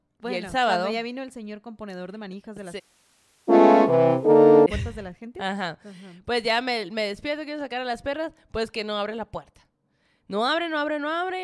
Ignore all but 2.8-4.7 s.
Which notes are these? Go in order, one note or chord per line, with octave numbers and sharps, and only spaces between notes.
G#3 A3 B3 C#4 F4
C3 E3
D3 A#3 D4 D#4 A4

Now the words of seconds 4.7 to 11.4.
puertas de la gente. Ajá. Ajá. Pues ya me, me despierto, quiero sacar a las perras, pues que no abre la puerta. No abre, no abre, no abre.